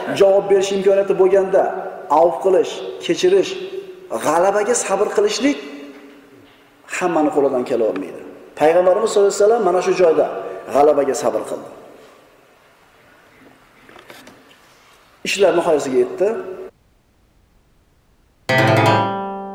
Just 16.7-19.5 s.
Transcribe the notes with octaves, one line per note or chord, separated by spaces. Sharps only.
C3
A2
F3
C#3
G3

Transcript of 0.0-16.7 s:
javob berish imkoniyati bo'lganda avf qilish kechirish g'alabaga sabr qilishlik hammani qo'lidan kela olmaydi. Payg'ambarimiz sallallohu alayhi vasallam mana shu joyda g'alabaga sabr qildi. Ishlar nihoyasiga yetdi.